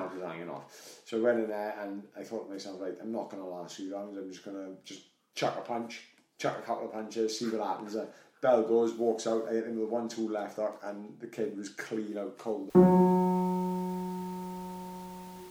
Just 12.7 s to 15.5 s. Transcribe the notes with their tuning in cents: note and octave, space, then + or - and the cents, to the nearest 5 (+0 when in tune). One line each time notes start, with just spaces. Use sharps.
F#3 -25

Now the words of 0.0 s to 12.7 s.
arm was hanging off. So I went in there and I thought to myself, right, I'm not going to last few rounds. I'm just going to just chuck a punch, chuck a couple of punches, see what happens. Uh, bell goes, walks out. I hit him with one, two left hook, and the kid was clean out cold